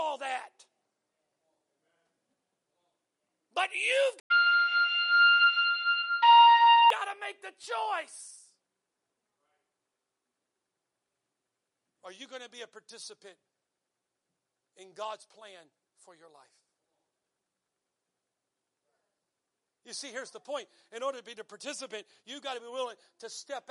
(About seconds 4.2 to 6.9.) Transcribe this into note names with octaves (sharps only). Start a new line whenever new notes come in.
F6
A#5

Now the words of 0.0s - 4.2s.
all that. But you've